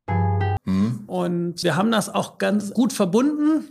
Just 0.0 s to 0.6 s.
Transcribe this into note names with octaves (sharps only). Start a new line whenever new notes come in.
G2 F3 G#4
G4